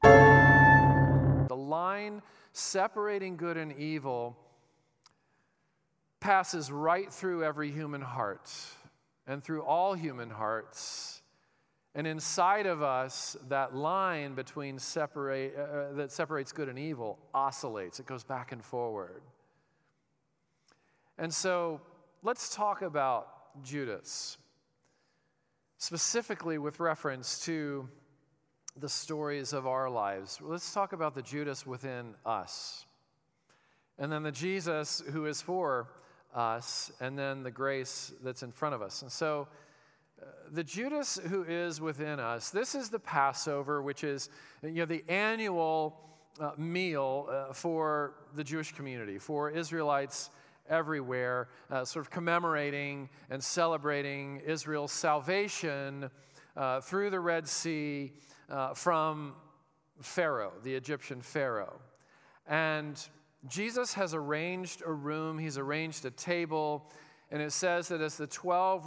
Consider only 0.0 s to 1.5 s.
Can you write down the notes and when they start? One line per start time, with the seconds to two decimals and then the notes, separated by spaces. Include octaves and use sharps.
0.04 C2 G2 C#3 A4 C#5 F5 A5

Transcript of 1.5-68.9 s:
the line separating good and evil passes right through every human heart and through all human hearts. And inside of us, that line between separate, uh, uh that separates good and evil oscillates. It goes back and forward. And so let's talk about Judas specifically with reference to the stories of our lives. Let's talk about the Judas within us, and then the Jesus who is for us, and then the grace that's in front of us. And so, the Judas who is within us, this is the Passover, which is you know, the annual uh, meal uh, for the Jewish community, for Israelites everywhere, uh, sort of commemorating and celebrating Israel's salvation uh, through the Red Sea uh, from Pharaoh, the Egyptian Pharaoh. And Jesus has arranged a room, he's arranged a table. And it says that as the 12